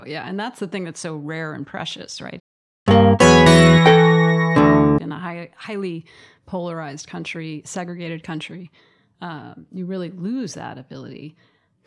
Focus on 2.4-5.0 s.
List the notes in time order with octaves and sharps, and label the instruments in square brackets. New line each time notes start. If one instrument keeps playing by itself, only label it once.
[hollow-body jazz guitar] G2 A#3
[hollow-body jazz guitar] E2 F#3 B3 [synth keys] C#5 G#5 B5
[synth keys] E3 C#6 A#6
[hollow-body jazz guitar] A4 G5
D2 D3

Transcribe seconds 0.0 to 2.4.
Yeah. And that's the thing that's so rare and precious, right?